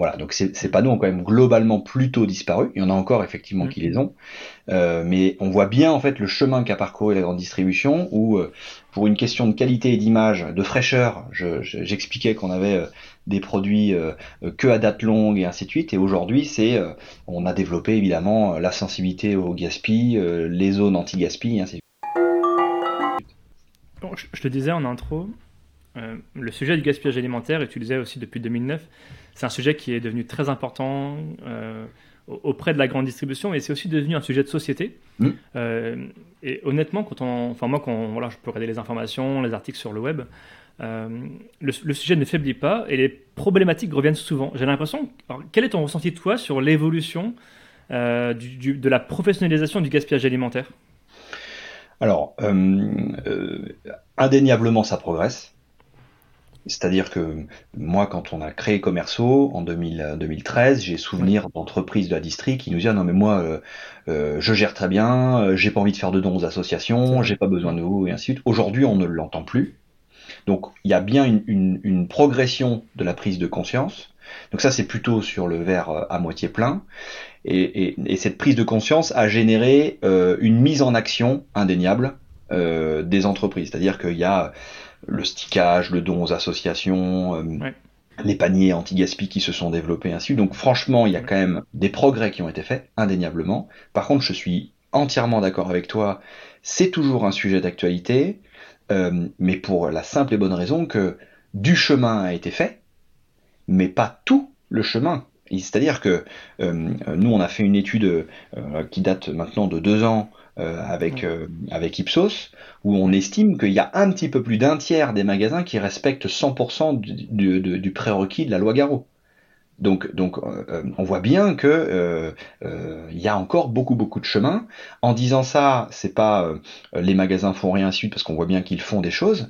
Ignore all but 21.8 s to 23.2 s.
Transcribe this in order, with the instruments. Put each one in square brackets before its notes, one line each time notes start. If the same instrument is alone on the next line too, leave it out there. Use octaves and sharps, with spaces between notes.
[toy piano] G#5
F4 B4 E5 F#5
D6
C5 F5 G5 G#5 B5
C5 F5 E6
D4 F5 G5 C6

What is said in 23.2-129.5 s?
suite. Bon, je te disais en intro, le sujet du gaspillage alimentaire, et tu le disais aussi depuis 2009, c'est un sujet qui est devenu très important auprès de la grande distribution, mais c'est aussi devenu un sujet de société. Mmh. et honnêtement, quand on, enfin moi, quand voilà, je peux regarder les informations, les articles sur le web, euh, le, sujet ne faiblit pas et les problématiques reviennent souvent. J'ai l'impression. Quel est ton ressenti toi sur l'évolution euh, de la professionnalisation du gaspillage alimentaire? Alors, euh, indéniablement, ça progresse. C'est-à-dire que moi, quand on a créé Commerceau en 2013, j'ai souvenir d'entreprises de la district qui nous disaient non mais moi, je gère très bien, j'ai pas envie de faire de dons aux associations, j'ai pas besoin de vous et ainsi de suite. Aujourd'hui, on ne l'entend plus. Donc il y a bien une, progression de la prise de conscience. Donc ça c'est plutôt sur le verre euh, à moitié plein. Et, cette prise de conscience a généré euh, une mise en action indéniable euh, des entreprises. C'est-à-dire qu'il y a le stickage, le don aux associations, les paniers anti-gaspi qui se sont développés ainsi. Donc franchement, il y a quand même des progrès qui ont été faits, indéniablement. Par contre, je suis entièrement d'accord avec toi, c'est toujours un sujet d'actualité. Euh, mais pour la simple et bonne raison que du chemin a été fait, mais pas tout le chemin. C'est-à-dire que euh, nous, on a fait une étude euh, qui date maintenant de deux ans avec, avec Ipsos, où on estime qu'il y a un petit peu plus d'un tiers des magasins qui respectent 100% du, du, du prérequis de la loi Garot. Donc, euh, euh, on voit bien que euh, il y a encore beaucoup beaucoup de chemin. En disant ça, c'est pas les magasins font rien suite parce qu'on voit bien qu'ils font des choses.